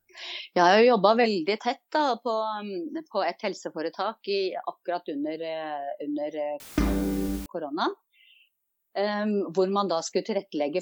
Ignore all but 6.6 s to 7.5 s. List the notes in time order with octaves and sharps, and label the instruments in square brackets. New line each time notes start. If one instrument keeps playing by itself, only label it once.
[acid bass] A1 [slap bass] G3 D4